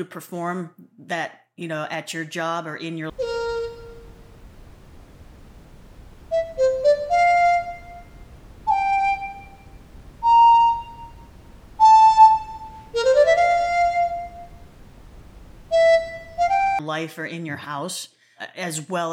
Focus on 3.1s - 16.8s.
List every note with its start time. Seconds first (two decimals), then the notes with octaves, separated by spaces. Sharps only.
3.18 C5
3.22 A#4
6.31 E5
6.58 C5
6.84 D5
7.10 F5
8.67 A5
8.70 G5
10.23 A#5
11.80 A5
12.94 A#4
13.04 C5
13.15 D5
13.25 E5
13.36 F5
15.71 E5
16.38 F5
16.49 G5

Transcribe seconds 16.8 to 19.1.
life or in your house, as well